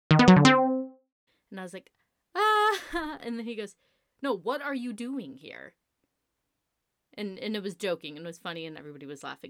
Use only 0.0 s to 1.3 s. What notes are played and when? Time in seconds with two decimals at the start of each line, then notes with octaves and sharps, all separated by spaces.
0.11 D#3
0.19 B3
0.28 F#3
0.36 D3
0.45 C4